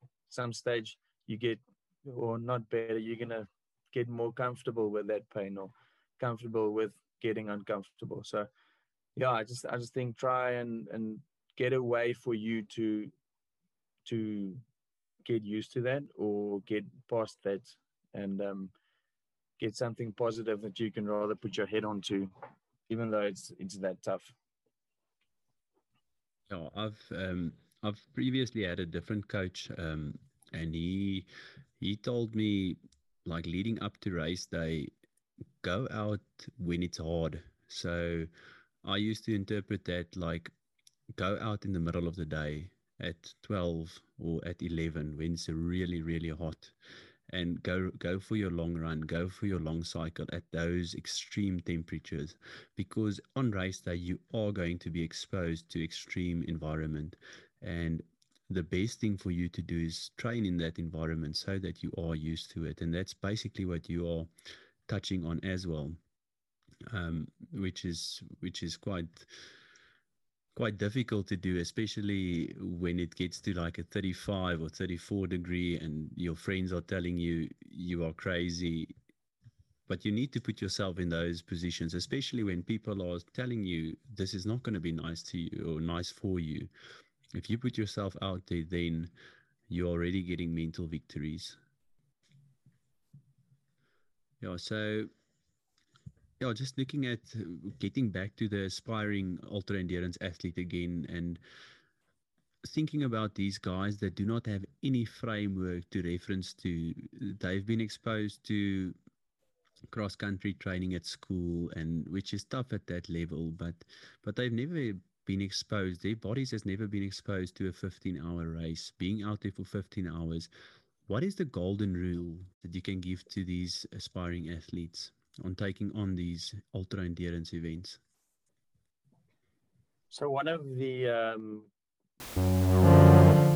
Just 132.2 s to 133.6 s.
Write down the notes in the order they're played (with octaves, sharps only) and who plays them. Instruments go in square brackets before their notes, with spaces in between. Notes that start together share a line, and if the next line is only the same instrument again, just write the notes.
[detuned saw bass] F#2
[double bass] D3 F3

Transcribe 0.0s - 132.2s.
some stage you get or not better you're gonna get more comfortable with that pain or comfortable with getting uncomfortable. So yeah i just i just think try and and get a way for you to to get used to that or get past that and um, get something positive that you can rather put your head onto even though it's it's that tough. Yeah i've um i've previously had a different coach um and he he told me like leading up to race day go out when it's hard. So i used to interpret that like go out in the middle of the day at 12 or at 11 when it's really really hot and go go for your long run go for your long cycle at those extreme temperatures because on race day you are going to be exposed to extreme environment. And the best thing for you to do is train in that environment so that you are used to it and that's basically what you are touching on as well um, which is which is quite quite difficult to do, especially when it gets to like a 35 or 34 degree and your friends are telling you you are crazy. But you need to put yourself in those positions, especially when people are telling you this is not going to be nice to you or nice for you. If you put yourself out there, then you're already getting mental victories. Yeah, so yeah, just looking at getting back to the aspiring ultra endurance athlete again and thinking about these guys that do not have any framework to reference to. They've been exposed to cross country training at school and which is tough at that level, but but they've never been exposed. Their bodies has never been exposed to a 15 hour race, being out there for 15 hours. What is the golden rule that you can give to these aspiring athletes? on taking on these ultra endurance events? So one of the um,